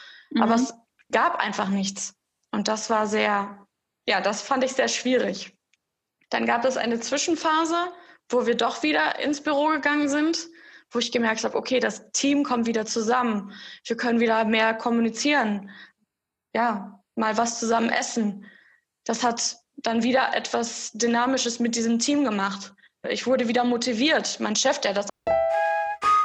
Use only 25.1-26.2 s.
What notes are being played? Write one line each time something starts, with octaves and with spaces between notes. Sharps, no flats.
E5 G5
G#5
C#6 D#6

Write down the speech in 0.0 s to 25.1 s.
Mhm. Aber es gab einfach nichts. Und das war sehr ja, das fand ich sehr schwierig. Dann gab es eine Zwischenphase, wo wir doch wieder ins Büro gegangen sind, wo ich gemerkt habe, okay, das Team kommt wieder zusammen. Wir können wieder mehr kommunizieren. Ja, mal was zusammen essen. Das hat dann wieder etwas Dynamisches mit diesem Team gemacht. Ich wurde wieder motiviert. Mein Chef, der das